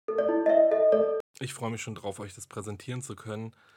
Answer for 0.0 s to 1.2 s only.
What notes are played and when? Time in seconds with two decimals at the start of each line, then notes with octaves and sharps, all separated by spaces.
0.08 A4
0.18 D5
0.29 E4
0.46 D#5
0.49 D5 E5
0.71 A4 D#5
0.92 A4 D5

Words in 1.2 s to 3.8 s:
Ich freue mich schon drauf, euch das präsentieren zu können.